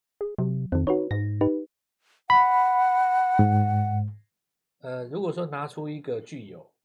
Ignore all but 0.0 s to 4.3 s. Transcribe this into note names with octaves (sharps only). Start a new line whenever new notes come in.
G#4
C3 F#3
F2 D#3 C4
D#4 F#4 B4 C#5
G#2 A#6
D#4 G4 B4
F#5 B5
G#2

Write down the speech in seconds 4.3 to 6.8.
呃，如果说拿出一个具有